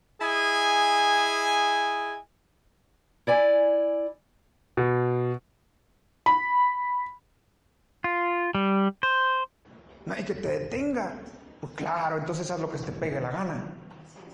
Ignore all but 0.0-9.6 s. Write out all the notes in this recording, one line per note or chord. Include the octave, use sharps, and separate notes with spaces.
E4 G#4 D#5 G#5
E4 D5 G#5
B2
B5
F4
G3
C5